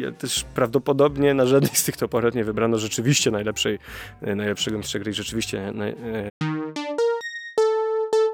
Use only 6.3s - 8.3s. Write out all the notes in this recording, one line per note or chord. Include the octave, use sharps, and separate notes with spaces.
D#3
D4
A#4
A#6
A4
A4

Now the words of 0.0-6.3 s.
Ja też prawdopodobnie na żadnej z tych toporów nie wybrano rzeczywiście najlepszej, e, najlepszego mistrza gry i rzeczywiście naj, e,